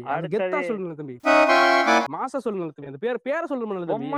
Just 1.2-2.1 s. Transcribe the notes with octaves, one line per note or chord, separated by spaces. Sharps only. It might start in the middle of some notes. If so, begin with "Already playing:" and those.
C#4 D#4 E5 F#5 D#6
C#4 F4 E5 G5 C6 C#6
A#3 E4 D5 F#5 G#5 D6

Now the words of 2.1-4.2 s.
மாசா சொல்லுங்க நல்ல தம்பி. அந்த பேர் பேரை சொல்லுங்க நல்ல தம்பி.